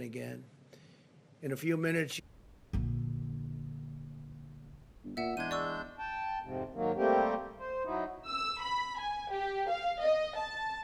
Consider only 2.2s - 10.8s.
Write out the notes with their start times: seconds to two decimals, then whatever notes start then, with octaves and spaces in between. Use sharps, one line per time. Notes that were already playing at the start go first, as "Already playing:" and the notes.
2.73 A#1 D3
5.04 G1
5.17 A#2 E5 F#5 E6
5.37 E2 G#3 D4 G6 G#6 D#7
5.51 D5 C#6 E6
5.99 G5 A5
6.42 F2 G#2 C3
6.74 G#2 D#3 F#3 A#3
6.96 G3 A3 A#3 C4 G4
7.59 C5
7.85 F#3 D#4 E4
8.28 E6
8.61 B5
8.99 G#5
9.31 G4
9.69 F5
10.01 D#5
10.37 A5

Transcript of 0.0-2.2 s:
again. In a few minutes,